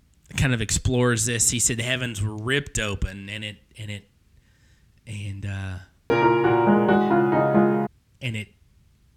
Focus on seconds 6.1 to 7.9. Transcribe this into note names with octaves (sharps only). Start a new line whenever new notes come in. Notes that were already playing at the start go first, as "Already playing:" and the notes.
Already playing: A#2 C#3 A#4
A#2 A#4
A#2 F#4
G#3
G#3 F#4
C#3 F4
C#3 D#4
G#3 F4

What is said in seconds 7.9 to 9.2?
and it